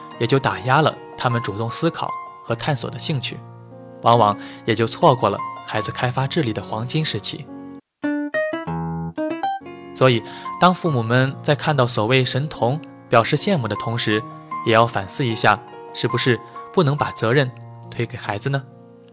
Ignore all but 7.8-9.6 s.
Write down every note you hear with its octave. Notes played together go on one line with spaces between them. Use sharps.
D4
D#5
E4
E2
D#4
E4
G5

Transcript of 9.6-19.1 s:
所以，当父母们在看到所谓神童表示羡慕的同时，也要反思一下，是不是不能把责任推给孩子呢？